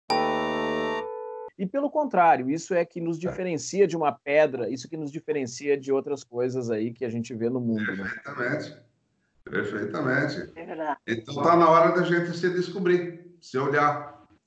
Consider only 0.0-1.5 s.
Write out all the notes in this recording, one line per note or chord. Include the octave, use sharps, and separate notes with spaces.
D#2 A3 A4 B4 G5 A#5 D6